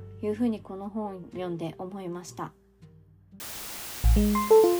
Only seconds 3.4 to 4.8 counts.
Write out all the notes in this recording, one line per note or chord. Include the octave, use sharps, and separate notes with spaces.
A1
G#3
C6
A4
F4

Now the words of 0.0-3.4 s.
いうふうにこの本を読んで思いました。